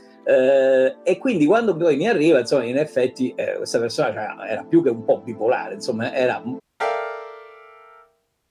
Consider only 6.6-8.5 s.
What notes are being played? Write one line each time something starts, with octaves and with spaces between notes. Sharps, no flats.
A4 A#4 D5 E5 F5 G5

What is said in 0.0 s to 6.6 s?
Eh, e quindi quando poi mi arriva, insomma, in effetti eh, questa persona cioè, era più che un po' bipolare, insomma, era